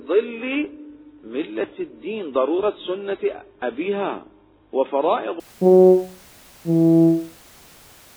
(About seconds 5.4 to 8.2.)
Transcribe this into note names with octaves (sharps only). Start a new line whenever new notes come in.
F#3
E3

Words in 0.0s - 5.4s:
ظل ملة الدين ضرورة سنة أبيها وفرائض